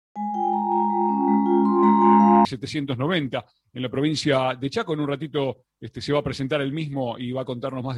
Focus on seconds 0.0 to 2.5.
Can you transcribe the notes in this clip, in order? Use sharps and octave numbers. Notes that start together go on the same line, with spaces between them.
G#3 G#5
F4 G5
G#3 A#5
F4 A#5
G#3
C#4
G#3
F4
G#3 C6
G#3 A#5
G#3 G#5
G#3 F5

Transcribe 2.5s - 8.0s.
790 en la provincia de Chaco. En un ratito este, se va a presentar el mismo y va a contarnos más